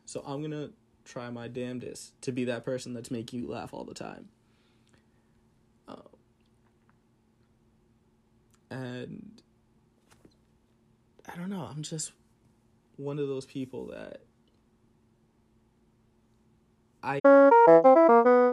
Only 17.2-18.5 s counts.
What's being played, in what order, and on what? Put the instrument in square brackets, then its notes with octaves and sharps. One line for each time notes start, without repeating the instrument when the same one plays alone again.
[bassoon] C#4
A#4
E3
C4
E4
A#3
B3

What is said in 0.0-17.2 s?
So I'm going to try my damnedest to be that person that's make you laugh all the time. Uh, and I don't know, I'm just one of those people that I